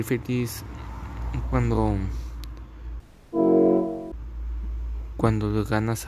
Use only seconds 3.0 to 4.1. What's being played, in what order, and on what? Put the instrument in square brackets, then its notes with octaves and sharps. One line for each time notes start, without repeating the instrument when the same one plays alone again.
[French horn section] F#2 C#3 F#3 A#3 E4